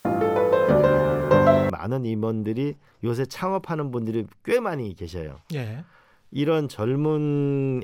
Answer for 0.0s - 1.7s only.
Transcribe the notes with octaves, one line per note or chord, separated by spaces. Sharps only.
A1 G2 E3 F4
A4
B4
C5
E1 D2 D3 G3 D5
C5
G1 G2 D3 C5
E5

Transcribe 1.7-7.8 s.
많은 임원들이 요새 창업하는 분들이 꽤 많이 계셔요. 예. 이런 젊은